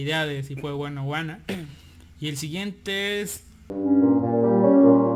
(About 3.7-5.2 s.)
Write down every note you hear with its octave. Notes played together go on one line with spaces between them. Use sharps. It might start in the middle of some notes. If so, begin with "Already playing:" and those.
Already playing: G2
C#4
A#2
A#2
G3
C#4
A#2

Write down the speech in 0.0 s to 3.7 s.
idea de si fue buena o buena. Y el siguiente es